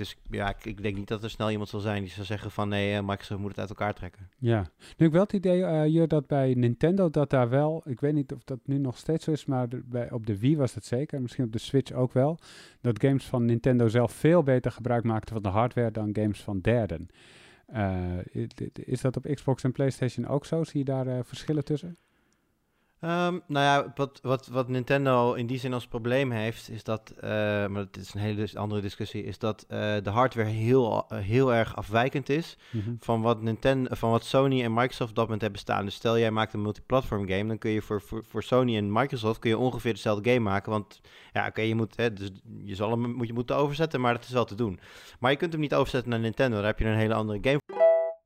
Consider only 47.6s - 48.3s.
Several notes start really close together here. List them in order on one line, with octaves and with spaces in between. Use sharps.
G4 G#5 B4 E5